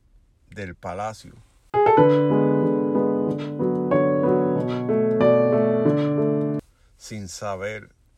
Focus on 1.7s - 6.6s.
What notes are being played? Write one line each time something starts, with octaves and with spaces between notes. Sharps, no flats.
G#4
A4
D3 B4
G#3 B3
D3
G#3 B3
D3
F#3 B3
D3 C#5
F#3 B3
B2
A3
B2 D5
A3
D3
A3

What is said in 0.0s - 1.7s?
del palacio